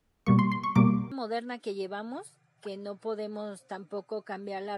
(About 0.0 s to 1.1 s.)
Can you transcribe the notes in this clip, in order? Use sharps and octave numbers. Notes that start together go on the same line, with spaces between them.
B2 G3 A#3 C#6
C6
C6
C#6
B2 G3 A#3 D6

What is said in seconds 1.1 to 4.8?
moderna que llevamos, que no podemos tampoco cambiarla